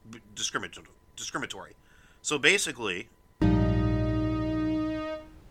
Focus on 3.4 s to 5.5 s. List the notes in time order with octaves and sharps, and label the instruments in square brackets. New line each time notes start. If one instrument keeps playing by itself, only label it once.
[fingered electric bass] A#1 G#2 [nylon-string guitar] F3 G3 [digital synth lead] D#4